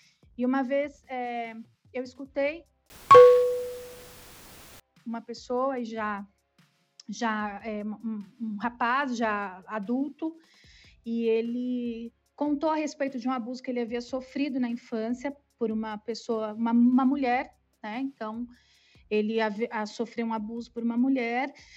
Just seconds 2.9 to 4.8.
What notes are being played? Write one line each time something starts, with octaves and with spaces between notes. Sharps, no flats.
B4 C#6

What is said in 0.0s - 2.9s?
E uma vez é, eu escutei